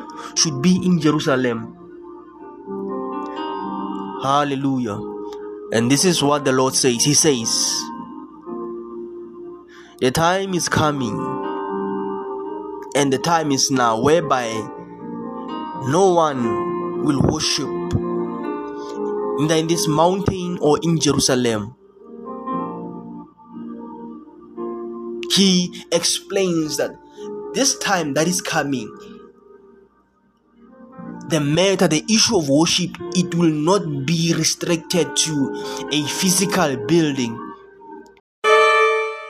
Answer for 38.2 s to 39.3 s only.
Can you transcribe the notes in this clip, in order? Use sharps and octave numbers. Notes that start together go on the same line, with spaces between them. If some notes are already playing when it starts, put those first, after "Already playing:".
A4 D5 D#5